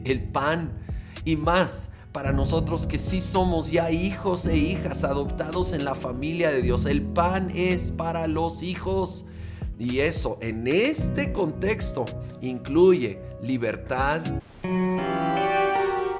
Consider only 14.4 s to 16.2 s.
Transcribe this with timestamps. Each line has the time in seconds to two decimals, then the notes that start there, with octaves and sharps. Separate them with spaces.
14.64 F#3
14.98 E3 C#4 F4 G4
15.37 F#4 D5 G5
15.75 F#4 A#4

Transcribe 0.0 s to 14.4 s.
el pan y más para nosotros que sí somos ya hijos e hijas adoptados en la familia de Dios. El pan es para los hijos. Y eso en este contexto incluye libertad